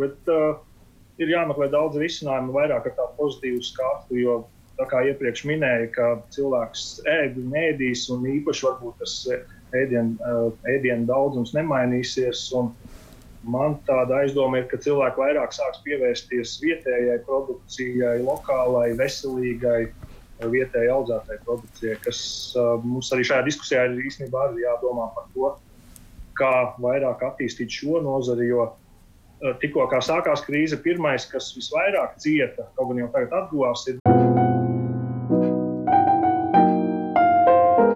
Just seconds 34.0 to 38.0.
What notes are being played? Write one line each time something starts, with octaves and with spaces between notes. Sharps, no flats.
B2 G#3 C4 F4 F#5
F#5
F#3 B3 D#4
F#5
G5
G5
F#5
F#3 A#3 D#4 G5
F5
C5
G#3 B3 A#4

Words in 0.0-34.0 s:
Bet uh, ir jāmeklē daudz risinājumu, vairāk ar tādu pozitīvu skatu. Jo, tā kā iepriekš minēja, ka cilvēks ēd un ēdīs, un īpaši varbūt tas ēdienu uh, ēdien daudzums nemainīsies. Un, Man tāda aizdoma ir, ka cilvēki vairāk sāks pievērsties vietējai produkcijai, lokālai, veselīgai, vietējai audzētai produkcijai, kas uh, mums arī šajā diskusijā ir īstenībā arī jādomā par to, kā vairāk attīstīt šo nozari. Jo uh, tikko sākās krīze, pirmais, kas visvairāk cieta, kaut gan jau tagad atguvās, ir